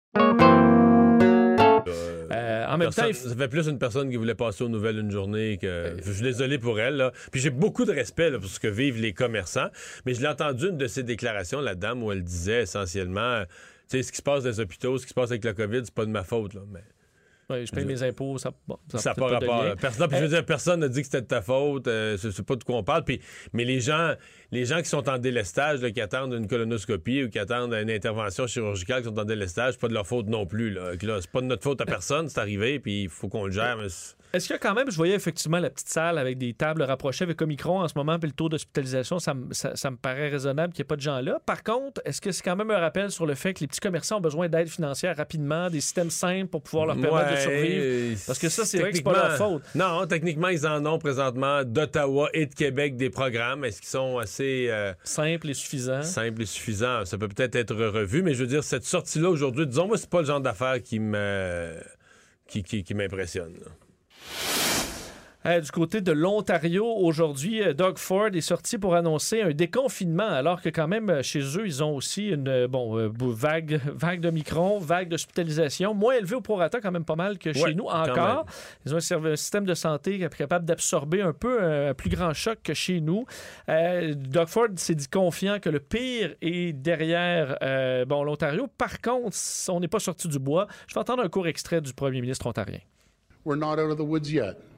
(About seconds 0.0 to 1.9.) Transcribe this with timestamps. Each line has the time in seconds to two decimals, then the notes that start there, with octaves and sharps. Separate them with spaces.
0.16 G#3 A#3 C#5
0.39 F#2 E3 C4 C5
1.20 F#3
1.58 A3 C#4 A4 F5 A5